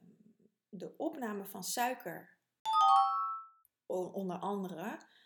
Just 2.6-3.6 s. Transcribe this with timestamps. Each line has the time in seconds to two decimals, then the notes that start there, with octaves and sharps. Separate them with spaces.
2.65 A5
2.73 D#6
2.81 G5
2.88 C#6
2.96 E6